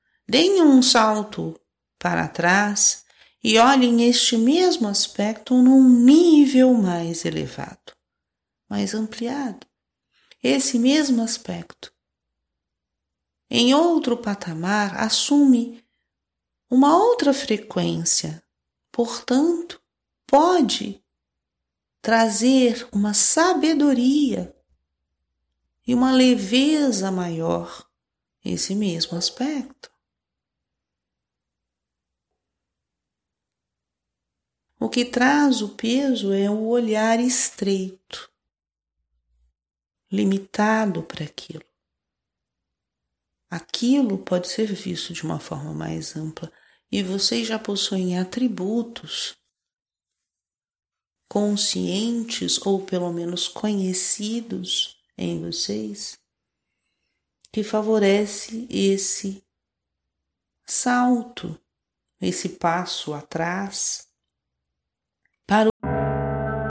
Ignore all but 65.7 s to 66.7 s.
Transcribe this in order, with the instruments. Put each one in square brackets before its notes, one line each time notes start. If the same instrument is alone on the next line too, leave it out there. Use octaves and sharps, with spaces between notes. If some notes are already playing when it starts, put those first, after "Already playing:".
[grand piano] C#2 [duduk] A3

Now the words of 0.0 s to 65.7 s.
Deem um salto para trás e olhem este mesmo aspecto num nível mais elevado, mais ampliado. Esse mesmo aspecto em outro patamar, assume uma outra frequência, portanto, pode trazer uma sabedoria e uma leveza maior esse mesmo aspecto. O que traz o peso é o olhar estreito, limitado para aquilo aquilo pode ser visto de uma forma mais ampla e vocês já possuem atributos conscientes ou pelo menos conhecidos em vocês que favorece esse salto, esse passo atrás para